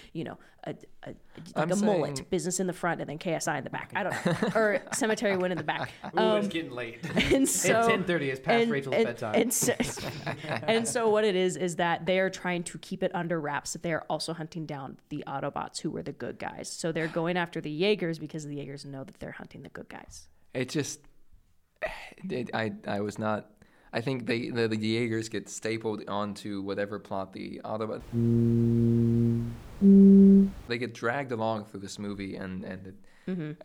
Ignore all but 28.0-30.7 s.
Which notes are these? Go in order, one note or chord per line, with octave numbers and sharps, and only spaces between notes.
A#2
G3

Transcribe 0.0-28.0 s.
You know, a, a, like I'm a mullet, business in the front and then KSI in the back. I don't know, or Cemetery Wind in the back. Ooh, Um, it's getting late. and so it's 10:30. is past and- Rachel's and- bedtime. And so, and so what it is is that they are trying to keep it under wraps. That they are also hunting down the Autobots who were the good guys. So they're going after the Yeagers because the Yeagers know that they're hunting the good guys. It just, it, I I was not. I think they the, the Yeagers get stapled onto whatever plot the Autobot.